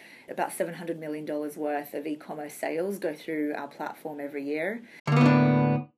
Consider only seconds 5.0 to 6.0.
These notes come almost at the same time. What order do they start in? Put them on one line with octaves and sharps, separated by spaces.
D3 A#3 B3 A2 D4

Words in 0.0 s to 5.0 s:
about $700 million worth of e commerce sales go through our platform every year.